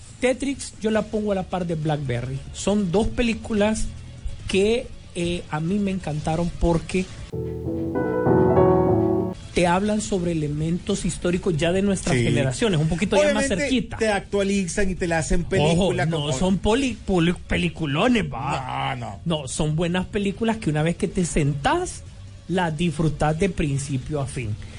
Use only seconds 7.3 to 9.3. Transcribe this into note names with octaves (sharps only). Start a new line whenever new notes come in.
E1 E2 B2 A4
F#1 E2 E3
B1 B2 F#3 B4
A4
B4
F#1 E2 B2 F#3
E5
E2 B2 F#3 C#5
A1 A2 F#3 C#5
F#3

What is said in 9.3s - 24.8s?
te hablan sobre elementos históricos ya de nuestras Sí. generaciones, un poquito ya más cerquita. Te actualizan y te la hacen Ojo, película. no como- son poli- poli- peliculones, va. No, no. No, son buenas películas que una vez que te sentás, las disfrutás de principio a fin.